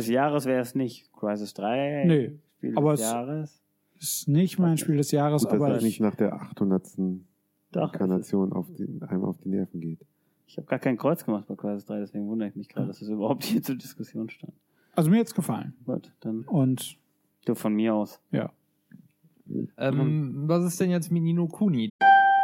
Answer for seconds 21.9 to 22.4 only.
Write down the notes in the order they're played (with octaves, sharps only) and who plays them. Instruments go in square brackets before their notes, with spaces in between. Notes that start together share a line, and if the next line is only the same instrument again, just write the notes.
[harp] G5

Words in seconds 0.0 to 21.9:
des Jahres wäre es nicht. Crisis 3? Nee, Spiel aber des es- Jahres? Ist nicht mein Spiel des Jahres, Gut, dass aber das nicht ich, nach der 800. Doch. Inkarnation auf den, einem auf die Nerven geht. Ich habe gar kein Kreuz gemacht bei Crisis 3, deswegen wundere ich mich gerade, dass es überhaupt hier zur Diskussion stand. also mir jetzt gefallen Gut, dann und du von mir aus. ja. Ähm, was ist denn jetzt mit Nino Kuni?